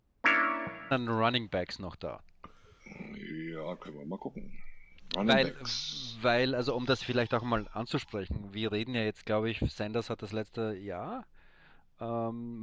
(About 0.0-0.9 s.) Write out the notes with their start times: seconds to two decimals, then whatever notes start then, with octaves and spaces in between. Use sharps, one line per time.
0.24 A#3 C#4 D4 E4 C#5